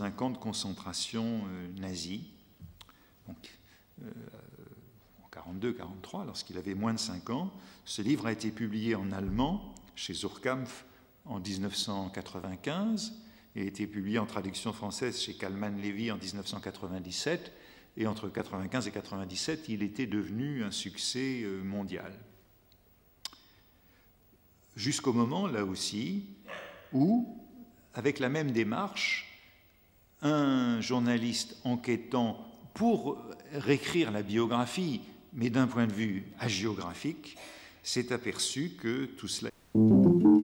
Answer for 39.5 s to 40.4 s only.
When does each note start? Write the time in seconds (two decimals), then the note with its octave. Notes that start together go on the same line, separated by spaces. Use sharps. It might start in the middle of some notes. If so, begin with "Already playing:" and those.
39.75 A2
39.90 G3 C4
40.05 F3
40.21 A3 D#4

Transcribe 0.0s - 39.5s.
un camp de concentration euh, nazi. Donc, euh, 42-43, lorsqu'il avait moins de 5 ans. Ce livre a été publié en allemand chez Zurkampf en 1995 et a été publié en traduction française chez Kalman Levy en 1997. Et entre 1995 et 1997, il était devenu un succès euh, mondial. Jusqu'au moment, là aussi, où, avec la même démarche, un journaliste enquêtant pour réécrire la biographie mais d'un point de vue hagiographique, s'est aperçu que tout cela